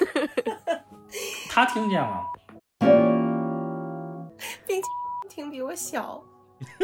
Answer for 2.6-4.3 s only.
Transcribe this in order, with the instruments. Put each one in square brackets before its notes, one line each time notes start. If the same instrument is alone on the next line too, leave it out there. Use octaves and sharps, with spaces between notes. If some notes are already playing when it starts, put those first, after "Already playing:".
[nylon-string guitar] E3 A#3 C#4 F4 G4 D5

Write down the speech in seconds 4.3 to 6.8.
并且听比我小，